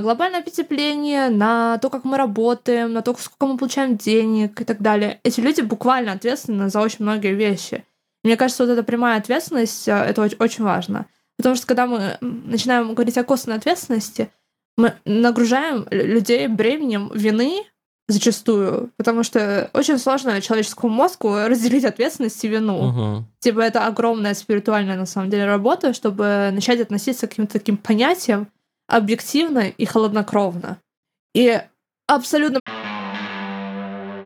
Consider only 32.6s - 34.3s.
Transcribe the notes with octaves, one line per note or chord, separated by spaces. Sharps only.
A2
G#2
G2
G#2
G2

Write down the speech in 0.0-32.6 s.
глобальное потепление, на то, как мы работаем, на то, сколько мы получаем денег и так далее. Эти люди буквально ответственны за очень многие вещи. Мне кажется, вот эта прямая ответственность, это очень важно. Потому что когда мы начинаем говорить о косвенной ответственности, мы нагружаем людей бременем вины зачастую, потому что очень сложно человеческому мозгу разделить ответственность и вину. Угу. Типа это огромная спиритуальная на самом деле работа, чтобы начать относиться к каким-то таким понятиям объективно и холоднокровно. И абсолютно